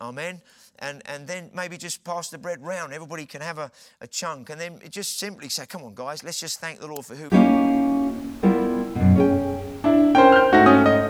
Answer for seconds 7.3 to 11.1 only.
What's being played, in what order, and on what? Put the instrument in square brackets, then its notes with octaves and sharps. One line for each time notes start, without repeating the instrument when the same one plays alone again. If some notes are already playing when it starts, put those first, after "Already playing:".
[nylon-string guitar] A#3 C#4 D#4 E4 F#4 G4
G3 B3 E4 F4 A#4 G5
F#2 B2
C#4 G#4 G5
[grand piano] D4 E4
[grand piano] C#4 A#4 [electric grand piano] C5 G5
[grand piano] F6 G6
[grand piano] G#2 A3 A#6 [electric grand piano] F#4
[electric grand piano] C#4 D#6
D#5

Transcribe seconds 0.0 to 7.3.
Amen and, and then maybe just pass the bread round. Everybody can have a, a chunk. And then just simply say, come on, guys, let's just thank the Lord for who